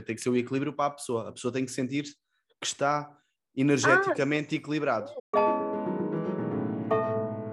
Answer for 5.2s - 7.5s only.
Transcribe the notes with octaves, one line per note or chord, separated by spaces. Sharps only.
G#3 B3 G#4 D#5 A5
C#4 E4
G#3 B3
G#3 B3
D#3 F#3
D#3 F#3
E3 G#3
F#3 A3
B2 D#3
A2 C#3
G#2 B2 A4 E5 A5 C#6
A2
G#2